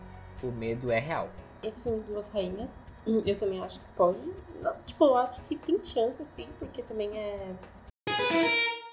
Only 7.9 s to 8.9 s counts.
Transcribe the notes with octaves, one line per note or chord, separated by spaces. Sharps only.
G#4
B4
E4
A#4